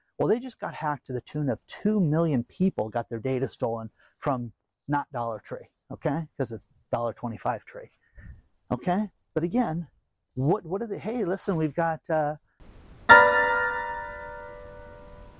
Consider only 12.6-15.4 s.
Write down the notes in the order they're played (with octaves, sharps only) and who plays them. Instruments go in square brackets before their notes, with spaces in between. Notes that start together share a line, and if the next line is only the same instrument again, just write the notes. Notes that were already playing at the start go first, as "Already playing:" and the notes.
[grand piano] B4 D5 A#5 F6 A6 A#6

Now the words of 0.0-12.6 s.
Well, they just got hacked to the tune of two million people got their data stolen from not Dollar Tree, okay? Because it's Dollar Twenty Five Tree, okay? But again, what what are they? Hey, listen, we've got uh,